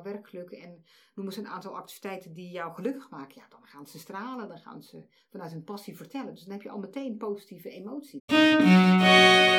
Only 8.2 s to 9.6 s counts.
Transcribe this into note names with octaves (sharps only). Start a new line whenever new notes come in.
D#4
F#3
F#4 C#5 D#5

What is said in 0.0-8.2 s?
werkgeluk? En noem eens een aantal activiteiten die jou gelukkig maken. Ja, dan gaan ze stralen, dan gaan ze vanuit hun passie vertellen. Dus dan heb je al meteen positieve emotie.